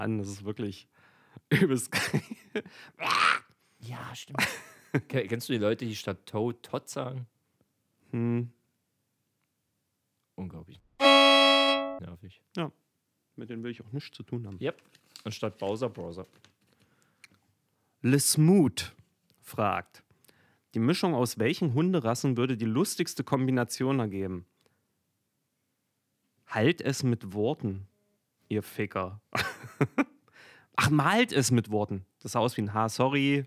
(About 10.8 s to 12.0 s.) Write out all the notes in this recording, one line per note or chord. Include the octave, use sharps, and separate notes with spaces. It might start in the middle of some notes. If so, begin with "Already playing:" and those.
C#4 E5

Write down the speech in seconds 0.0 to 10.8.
an, das ist wirklich übelst geil. Ja, stimmt. Ke- Kennst du die Leute, die statt Toad Todd sagen? Hm, Unglaublich